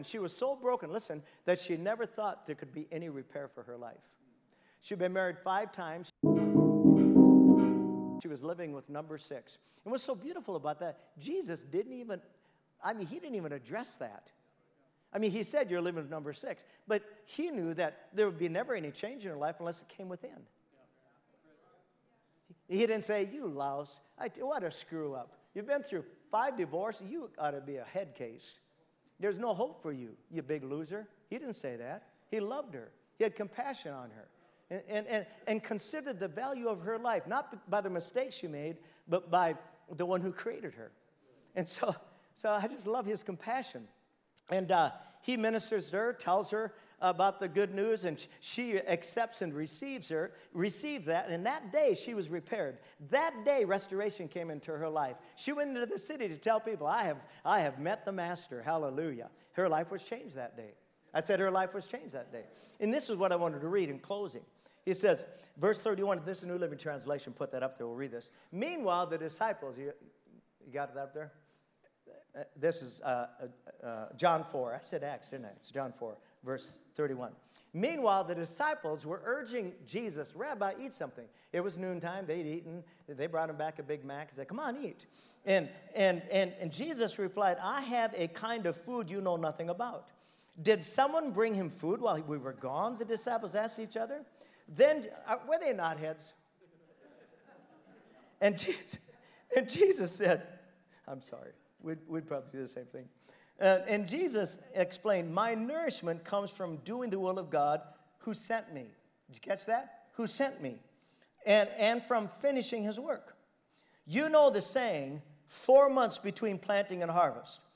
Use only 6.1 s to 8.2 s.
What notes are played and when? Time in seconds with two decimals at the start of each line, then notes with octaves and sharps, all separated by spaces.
6.23 D#3 G#3 C#4 E4
6.55 D#3 G#3 C#4 E4
6.84 D#3 G3 C4 D#4 F#4
7.15 D#3 G3 C4 D#4 F#4
7.45 G3 B3 D#4 F#4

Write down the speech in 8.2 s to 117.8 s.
She was living with number six. And what's so beautiful about that, Jesus didn't even, I mean, he didn't even address that. I mean, he said you're living with number six, but he knew that there would be never any change in her life unless it came within. He didn't say, You louse, I, what a screw up. You've been through five divorces, you ought to be a head case. There's no hope for you, you big loser. He didn't say that. He loved her, he had compassion on her. And, and, and, and considered the value of her life, not by the mistakes she made, but by the one who created her. And so, so I just love his compassion. And uh, he ministers to her, tells her about the good news, and she accepts and receives her, received that, and that day she was repaired. That day restoration came into her life. She went into the city to tell people, I have, I have met the master. Hallelujah. Her life was changed that day. I said her life was changed that day. And this is what I wanted to read in closing. He says, verse 31, this is New Living Translation, put that up there, we'll read this. Meanwhile, the disciples, you, you got that up there? Uh, this is uh, uh, uh, John 4. I said Acts, didn't I? It's John 4, verse 31. Meanwhile, the disciples were urging Jesus, Rabbi, eat something. It was noontime. They'd eaten. They brought him back a Big Mac and said, Come on, eat. And, and, and, and Jesus replied, I have a kind of food you know nothing about. Did someone bring him food while we were gone? The disciples asked each other. Then, were they not heads? And Jesus, and Jesus said, I'm sorry. We'd, we'd probably do the same thing. Uh, and Jesus explained, My nourishment comes from doing the will of God who sent me. Did you catch that? Who sent me? And, and from finishing his work. You know the saying, four months between planting and harvest.